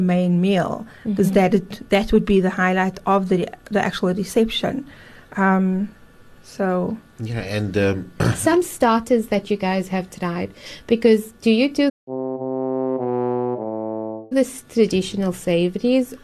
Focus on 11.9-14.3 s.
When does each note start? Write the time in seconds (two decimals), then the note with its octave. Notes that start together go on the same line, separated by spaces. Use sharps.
12.08 C3
12.39 C3
12.99 B2
13.58 A2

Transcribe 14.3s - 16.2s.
this traditional savories